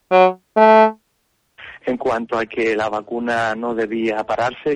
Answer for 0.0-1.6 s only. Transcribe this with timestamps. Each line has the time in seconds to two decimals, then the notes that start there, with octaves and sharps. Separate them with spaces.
0.12 F#3
0.57 A3